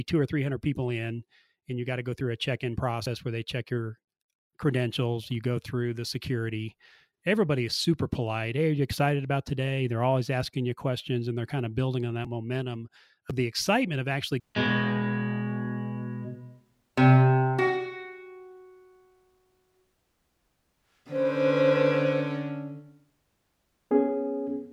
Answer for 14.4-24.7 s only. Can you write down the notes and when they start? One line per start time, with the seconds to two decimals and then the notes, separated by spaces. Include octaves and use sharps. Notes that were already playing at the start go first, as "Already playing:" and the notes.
14.56 B2 G#3
16.97 C3
17.58 F#4
21.11 D3 C#4 B4 C5
23.91 B3 C#4 G#4